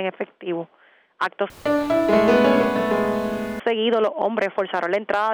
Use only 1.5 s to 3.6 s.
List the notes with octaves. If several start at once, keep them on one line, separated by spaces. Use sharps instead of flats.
D4
E4
G#3
A3
B3
C#4
B3
A3
G#3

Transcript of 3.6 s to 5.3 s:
seguido, los hombres forzaron la entrada